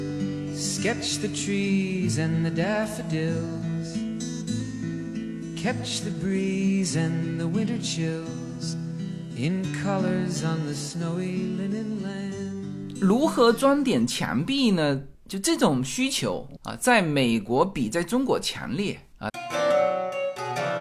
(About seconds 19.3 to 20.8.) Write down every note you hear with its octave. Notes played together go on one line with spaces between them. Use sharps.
F4
E3 A#3 C4 D4
F#3
C#5
B2 G#4
C#3 E3 F3 D4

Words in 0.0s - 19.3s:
Sketch the trees and the daffodils. Catch the breeze and the winter chills in colors on the snowy linen land. 如何装点墙壁呢？就这种需求啊，在美国比在中国强烈啊。